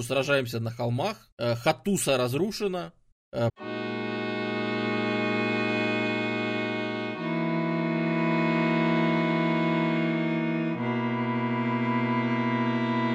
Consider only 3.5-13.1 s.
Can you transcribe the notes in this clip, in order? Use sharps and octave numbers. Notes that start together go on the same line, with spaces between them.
A#2 G#3 D#4 F#4
E3 A#3 D#4 F#4
B2 A#3 E4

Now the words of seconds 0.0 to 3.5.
сражаемся на холмах, э, Хатуса разрушена, э,